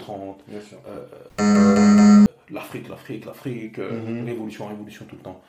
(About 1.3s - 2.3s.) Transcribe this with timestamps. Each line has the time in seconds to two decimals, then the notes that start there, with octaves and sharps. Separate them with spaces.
1.39 G#2
1.55 G2
1.76 G#2
1.98 G#2